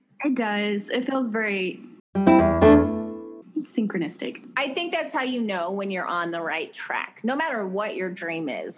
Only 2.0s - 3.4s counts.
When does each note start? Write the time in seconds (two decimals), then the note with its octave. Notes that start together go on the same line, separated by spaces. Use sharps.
2.15 G3
2.27 C4 E4
2.39 E2
2.61 E2 A3 D4